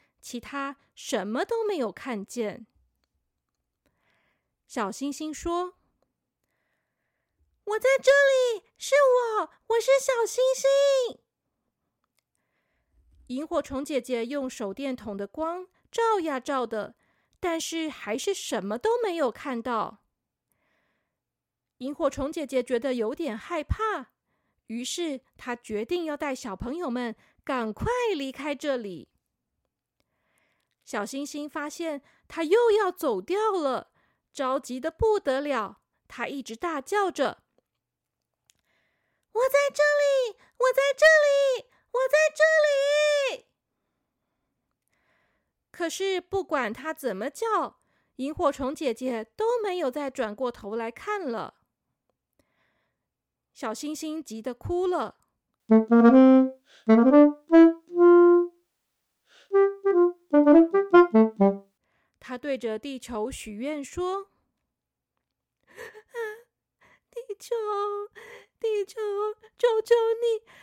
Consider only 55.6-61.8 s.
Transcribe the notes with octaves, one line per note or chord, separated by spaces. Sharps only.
A3
A#3
A#3
C4
A3
A#3
C4
D4
E4
F4
G4
G4
F4
D4
D4
E4
G4
F4
A3
G3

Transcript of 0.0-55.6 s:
其他什么都没有看见。小星星说：“我在这里，是我，我是小星星。”萤火虫姐姐用手电筒的光照呀照的，但是还是什么都没有看到。萤火虫姐姐觉得有点害怕。于是，她决定要带小朋友们赶快离开这里。小星星发现他又要走掉了，着急的不得了。他一直大叫着：“我在这里！我在这里！我在这里！”可是，不管他怎么叫，萤火虫姐姐都没有再转过头来看了。小星星急得哭了，